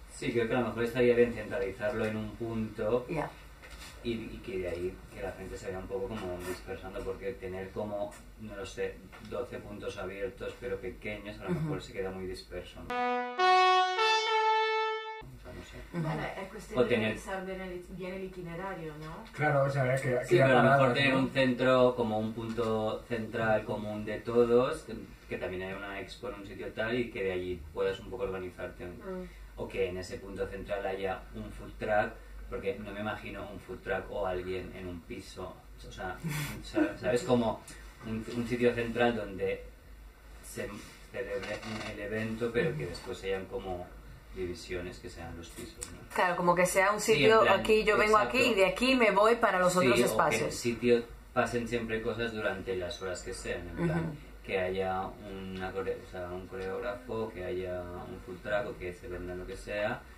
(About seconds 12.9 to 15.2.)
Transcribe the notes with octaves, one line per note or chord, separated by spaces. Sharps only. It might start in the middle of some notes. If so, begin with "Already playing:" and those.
Already playing: B3
F#4
A4
A4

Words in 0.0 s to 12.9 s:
Sí, creo que a lo mejor estaría bien centralizarlo en un punto Ya. Y, y que de ahí que la gente se vaya un poco como dispersando, porque tener como, no lo sé, 12 puntos abiertos pero pequeños, a lo mejor se queda muy disperso, ¿no?